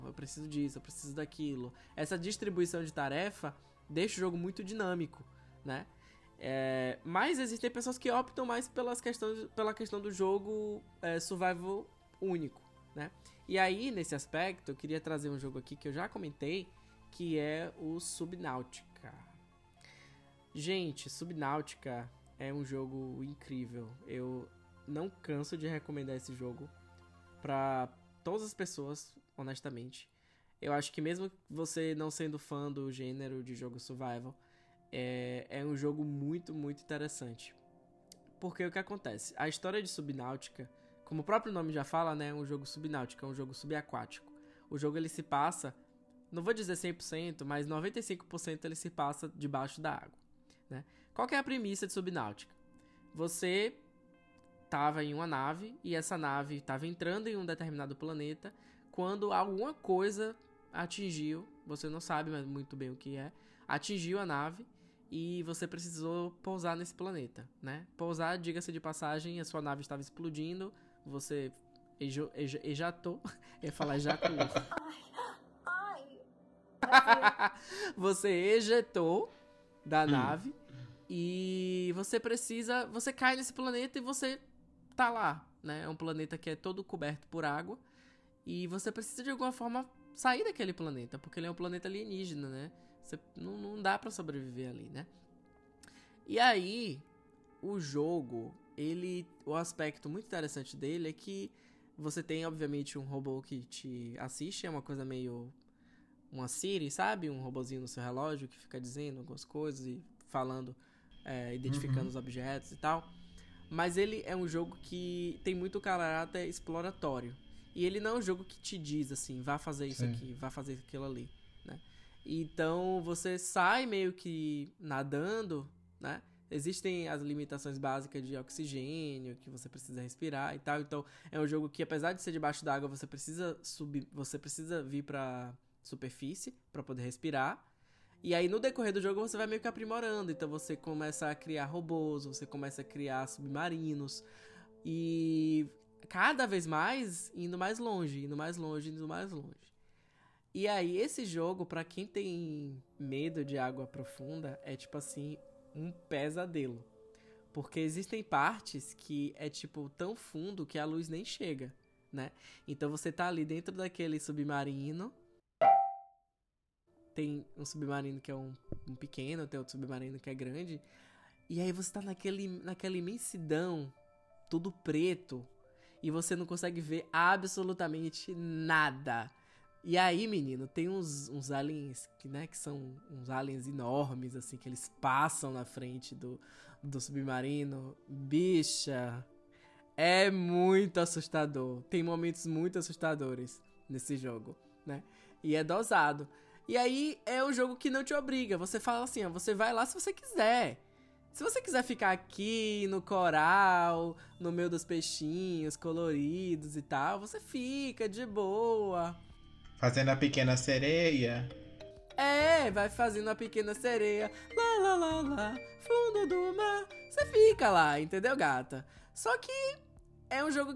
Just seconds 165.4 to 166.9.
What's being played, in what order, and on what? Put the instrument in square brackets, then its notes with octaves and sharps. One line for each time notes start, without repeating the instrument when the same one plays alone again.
[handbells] E5 F5 G5